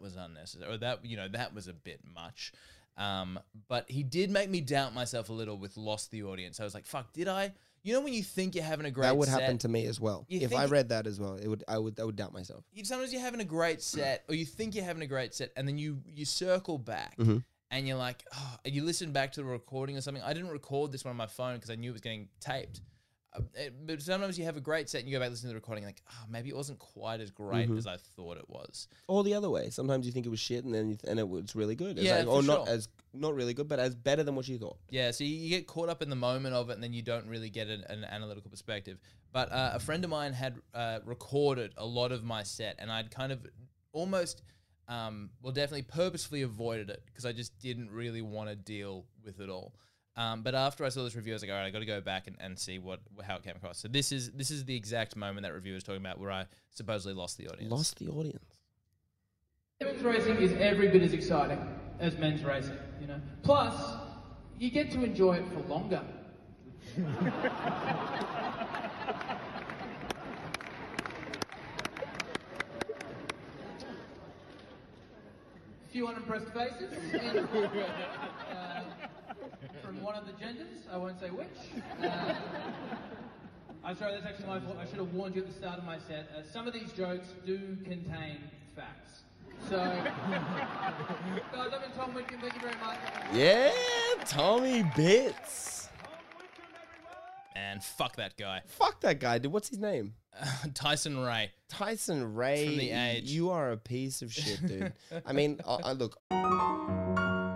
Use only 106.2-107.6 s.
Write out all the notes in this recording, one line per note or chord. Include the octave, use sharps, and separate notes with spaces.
F#3 F#5 A#5
D#6
F#3 C#6
A5 C6
D#4
F#2
F#3
C#6 F6
F#2